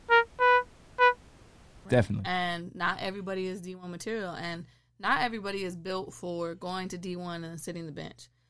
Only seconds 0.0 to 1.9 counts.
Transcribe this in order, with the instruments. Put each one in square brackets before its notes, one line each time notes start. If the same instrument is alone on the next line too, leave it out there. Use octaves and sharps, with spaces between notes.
[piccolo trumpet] A#4
B4
B4